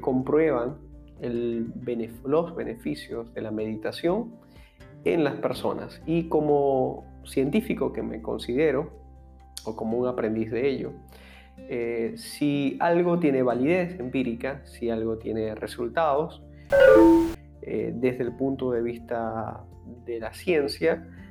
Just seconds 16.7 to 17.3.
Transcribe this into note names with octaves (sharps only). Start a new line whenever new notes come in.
C#5
C5
A4
E4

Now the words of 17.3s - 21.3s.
eh, desde el punto de vista de la ciencia,